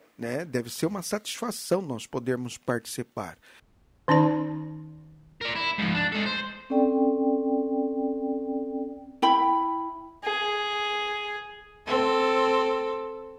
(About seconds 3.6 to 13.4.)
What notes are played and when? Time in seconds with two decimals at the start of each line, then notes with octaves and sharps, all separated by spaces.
4.08 D#3 C#4 D#4 D5 A5
5.41 A#4 D5
5.55 E4
5.78 G#2 F3
5.94 D4
6.12 G#3 A4
6.26 C5
6.70 C4 C#4 A4 D5 G5
9.22 E4 G5 B5
10.24 G#4
11.87 C4 A4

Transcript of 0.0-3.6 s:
né, deve ser uma satisfação nós podermos participar.